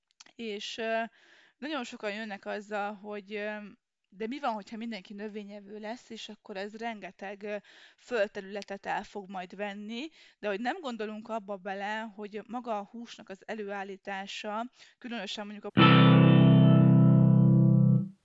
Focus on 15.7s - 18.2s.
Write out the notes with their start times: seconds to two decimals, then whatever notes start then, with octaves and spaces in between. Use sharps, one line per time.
15.77 C2 E3 A4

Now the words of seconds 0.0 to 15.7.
és nagyon sokan jönnek azzal, hogy de mi van, hogyha mindenki növényevő lesz, és akkor ez rengeteg földterületet el fog majd venni, de hogy nem gondolunk abba bele, hogy maga a húsnak az előállítása, különösen mondjuk a